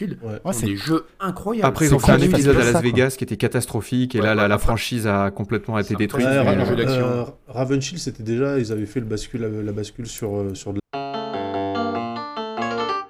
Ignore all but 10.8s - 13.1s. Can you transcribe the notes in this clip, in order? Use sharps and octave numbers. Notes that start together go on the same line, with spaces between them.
C#3
A3
G2
G2
A#3
A#2
D4
A3
A#2 C#5
A#4
D4 A4
G4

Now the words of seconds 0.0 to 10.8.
Ouais. Ouais, sont c'est des jeux incroyables. Après, ils ont fait un épisode à Las ça. Vegas qui était catastrophique, et Ouais, là, la, ouais, la enfin, franchise a complètement été détruite. euh, d'action. euh, Ravenshield, c'était déjà, ils avaient fait le bascule, la bascule sur, euh, sur de